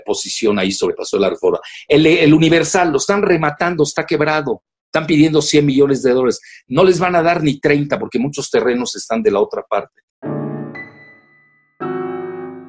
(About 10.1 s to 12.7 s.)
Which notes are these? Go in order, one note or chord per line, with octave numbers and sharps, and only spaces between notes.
A#2 D3 G#3 A3 C#4 D#4
B6
G#1 F3 F#4 E6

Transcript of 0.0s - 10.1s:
posición ahí, sobrepasó la reforma. El, Universal lo están rematando, está quebrado. Están pidiendo 100 millones de dólares. No les van a dar ni 30 porque muchos terrenos están de la otra parte.